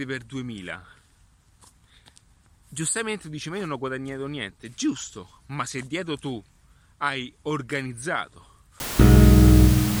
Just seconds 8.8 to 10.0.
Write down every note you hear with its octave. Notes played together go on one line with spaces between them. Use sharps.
B1 G#2